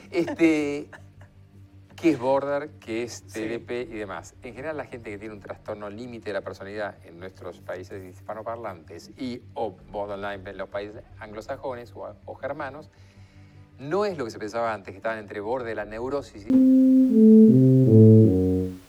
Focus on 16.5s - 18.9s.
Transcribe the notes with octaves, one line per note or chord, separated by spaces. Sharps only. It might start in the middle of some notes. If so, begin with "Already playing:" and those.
Already playing: C4
A3
C3
A2
F#2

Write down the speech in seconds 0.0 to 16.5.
Este, ¿Qué es border? ¿Qué es Sí. TLP y demás? En general, la gente que tiene un trastorno límite de la personalidad en nuestros países hispanoparlantes y o borderline en los países anglosajones o, o germanos, no es lo que se pensaba antes, que estaban entre borde de la neurosis y